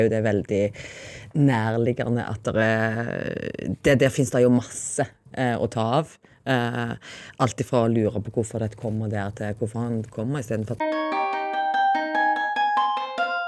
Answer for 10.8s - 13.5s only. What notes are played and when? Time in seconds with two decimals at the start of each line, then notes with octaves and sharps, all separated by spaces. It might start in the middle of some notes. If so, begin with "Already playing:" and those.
Already playing: D#4
10.92 C#5
11.12 G4
11.33 D#4
11.53 G5
11.74 G5
11.95 D#4
12.15 G#5
12.36 G#5
12.56 G#5
12.77 C6
12.97 C5
13.18 F5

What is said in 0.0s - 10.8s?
er jo det veldig nærliggende at det er det, Der fins det jo masse eh, å ta av. Eh, alt ifra å lure på hvorfor det kommer der, til hvorfor han kommer istedenfor